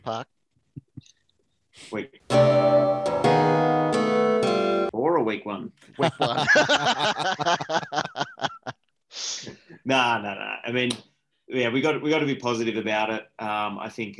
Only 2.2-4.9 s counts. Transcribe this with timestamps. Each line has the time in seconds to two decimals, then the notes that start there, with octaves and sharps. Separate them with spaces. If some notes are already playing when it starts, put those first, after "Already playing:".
2.30 E2 C3 A3 D4 G4 D5
3.06 E2 G#2
3.24 D#3 B3 G#4 F5 F#5
3.93 A3 B3
4.43 G3 F4